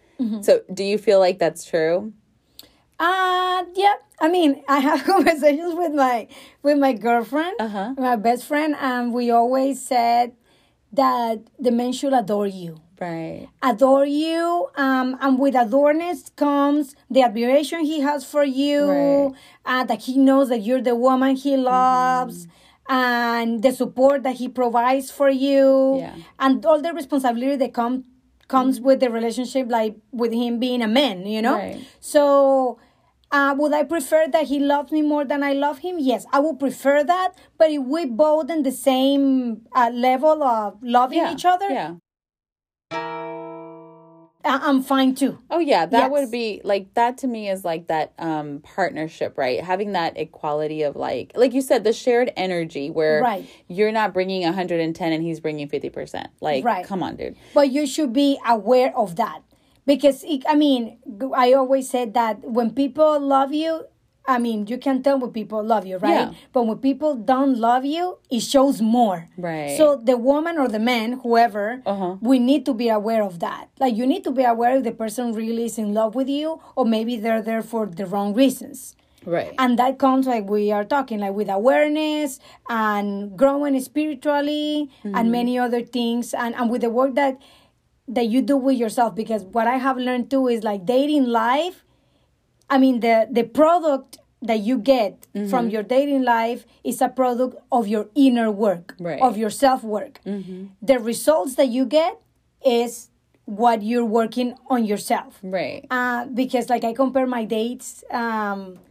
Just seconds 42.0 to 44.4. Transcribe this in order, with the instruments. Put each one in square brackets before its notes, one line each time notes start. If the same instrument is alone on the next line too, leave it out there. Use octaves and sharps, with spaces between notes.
[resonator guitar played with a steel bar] E3 E4 A#4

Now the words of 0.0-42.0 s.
Mm-hmm. So, do you feel like that's true? Uh yeah. I mean, I have conversations with my with my girlfriend, Uh-huh. my best friend, and we always said that the men should adore you. Right. Adore you, um, and with adoreness comes the admiration he has for you, Right. uh, that he knows that you're the woman he loves, and the support that he provides for you, Yeah. and all the responsibility that come comes with the relationship, like with him being a man, you know. Right. So, uh, would I prefer that he loves me more than I love him? Yes, I would prefer that. But if we both in the same uh, level of loving Yeah, each other, yeah.